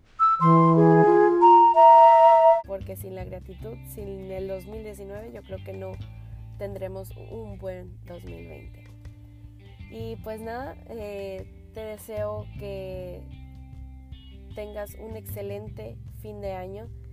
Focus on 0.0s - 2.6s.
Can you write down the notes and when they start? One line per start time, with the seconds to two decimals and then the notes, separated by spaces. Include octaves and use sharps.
0.20 E6
0.41 E3 C6
0.76 G#4
1.05 F4
1.41 A#5
1.75 E5 A#5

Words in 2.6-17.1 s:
Porque sin la gratitud, sin el 2019, yo creo que no tendremos un buen 2020. Y pues nada, eh, te deseo que tengas un excelente fin de año,